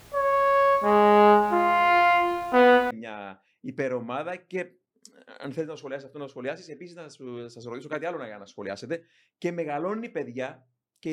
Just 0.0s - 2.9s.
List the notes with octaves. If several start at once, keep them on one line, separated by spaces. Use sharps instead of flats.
C#5
G#3
F4
B3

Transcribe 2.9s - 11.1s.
μια υπερομάδα και ε, αν θέλετε να σχολιάσεις αυτό, να σχολιάσεις. Επίσης, να σας ρωτήσω κάτι άλλο για να σχολιάσετε. Και μεγαλώνει παιδιά και